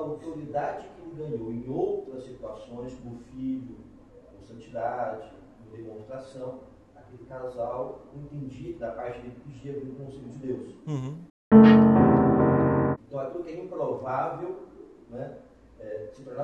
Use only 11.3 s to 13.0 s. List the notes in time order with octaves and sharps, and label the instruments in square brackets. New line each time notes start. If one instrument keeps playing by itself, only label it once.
[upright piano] F#1 [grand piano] A3
[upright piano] E2 C3
F#1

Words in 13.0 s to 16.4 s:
Então aquilo que é improvável né, é, se torna